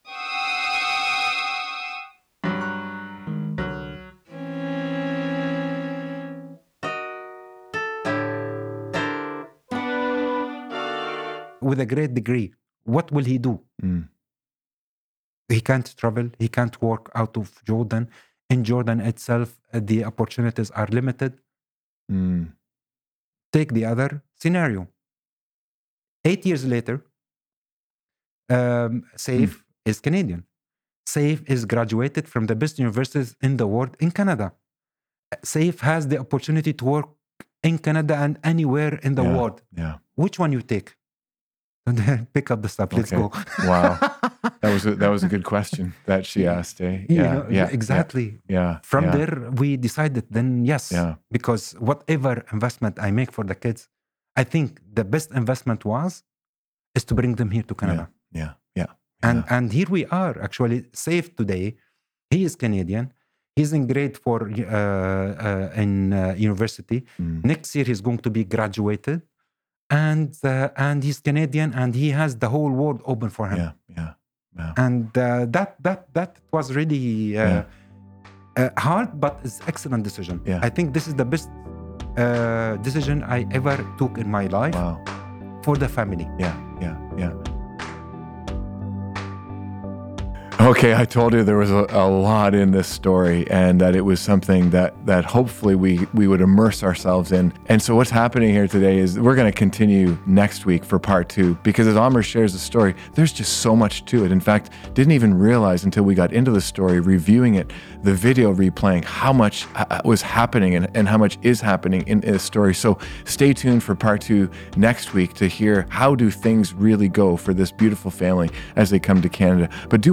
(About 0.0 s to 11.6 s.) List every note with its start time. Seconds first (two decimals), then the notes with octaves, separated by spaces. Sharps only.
0.11 F#5 G5 C#6 D#6 E6 C7
2.44 G2 F#3
2.61 A#5 C#6 F#6
3.27 D#3 G#3
3.58 C2 D3 F#3 F6
4.30 E3 C4 C#4
6.83 F#4 A#4 D#5
7.74 A4
8.05 A2 D3 E4 G4
8.93 D3 D4 E4 A#4 C5
9.71 B3 D4 B4 F#5
10.70 D#3 F#4 A4 D5 F5